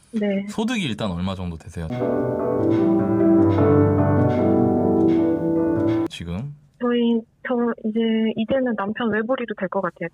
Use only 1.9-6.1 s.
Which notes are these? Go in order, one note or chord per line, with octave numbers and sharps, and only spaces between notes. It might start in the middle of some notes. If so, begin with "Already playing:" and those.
Already playing: B2
A3 D4 G4 B4
B2
A3 D4 G4 B4
A2
G3 E4
A2
G3 E4
G2
D3 A3 D4 A4
G2
D3 A3 D4 A4
B2
G3 E4 A4
B2
G3 E4 A4
E3
A3 D4 B4
E3
A3 D4 B4
A2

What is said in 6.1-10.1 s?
지금? 저희 저 이제 이제는 남편 외벌이도 될 것 같아요.